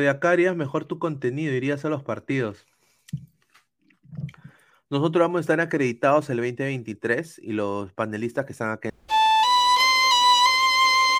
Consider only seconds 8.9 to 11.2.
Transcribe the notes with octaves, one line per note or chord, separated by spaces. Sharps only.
A5
B5
C6
B5
C6